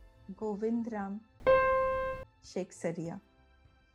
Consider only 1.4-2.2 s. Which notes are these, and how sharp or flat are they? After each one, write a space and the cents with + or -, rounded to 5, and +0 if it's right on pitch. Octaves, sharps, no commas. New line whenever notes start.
C5 +5